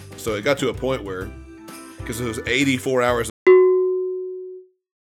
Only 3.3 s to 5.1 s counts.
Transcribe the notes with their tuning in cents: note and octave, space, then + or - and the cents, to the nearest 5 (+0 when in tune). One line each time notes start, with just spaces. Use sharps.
F#4 +0